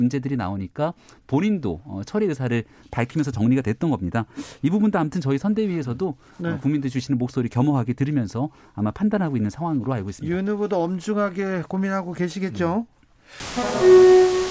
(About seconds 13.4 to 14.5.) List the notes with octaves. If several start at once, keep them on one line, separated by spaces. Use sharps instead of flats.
B3
G#3
F3
C3
F#4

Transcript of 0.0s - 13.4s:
문제들이 나오니까 본인도 어, 처리 의사를 밝히면서 정리가 됐던 겁니다. 이 부분도 아무튼 저희 선대위에서도 네. 어, 국민들 주시는 목소리 겸허하게 들으면서 아마 판단하고 있는 상황으로 알고 있습니다. 윤 후보도 엄중하게 고민하고 계시겠죠? 네.